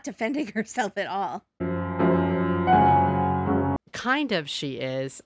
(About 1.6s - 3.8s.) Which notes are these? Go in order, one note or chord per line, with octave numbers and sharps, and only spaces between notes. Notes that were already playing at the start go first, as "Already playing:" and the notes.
Already playing: F#2 F3
F#2 F3
F#5
F#2 C#3 F#3 G#5
F#2 C#3 F#3